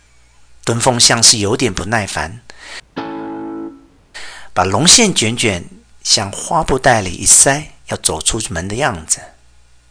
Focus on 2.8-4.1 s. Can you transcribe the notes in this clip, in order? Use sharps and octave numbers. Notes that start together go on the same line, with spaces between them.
C#4 E4 A4 G#5 A5